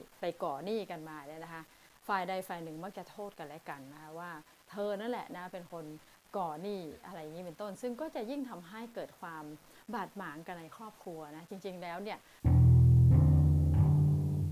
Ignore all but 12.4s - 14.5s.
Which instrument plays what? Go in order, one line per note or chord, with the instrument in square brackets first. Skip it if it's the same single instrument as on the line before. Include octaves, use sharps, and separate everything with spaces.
[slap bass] E2 B2 D4
E2 D3 C4
F#2 D3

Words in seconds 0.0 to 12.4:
ไปก่อหนี้กันมาเนี่ยนะคะฝ่ายใดฝ่ายหนึ่งมักจะโทษกันและกันนะคะว่าเธอนั่นแหละนะเป็นคนก่อหนี้อะไรอย่างนี้เป็นต้น ซึ่งก็จะยิ่งทำให้เกิดความบาดหมางกันในครอบครัวนะจริงๆแล้วเนี่ย